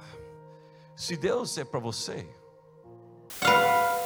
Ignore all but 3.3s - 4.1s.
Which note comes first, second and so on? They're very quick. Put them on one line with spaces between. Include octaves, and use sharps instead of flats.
F#5 F5 B4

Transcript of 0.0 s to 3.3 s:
Se Deus é para você,